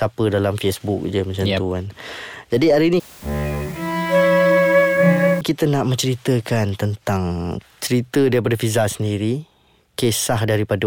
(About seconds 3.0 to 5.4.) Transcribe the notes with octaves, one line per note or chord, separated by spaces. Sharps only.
D2
F3 E4
C#5
D3 E3 F3